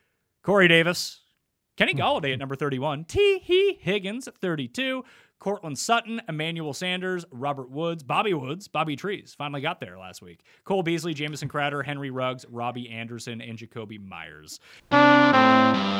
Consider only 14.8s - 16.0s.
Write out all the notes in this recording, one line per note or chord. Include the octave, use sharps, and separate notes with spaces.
C3 D4
A2 C4
G2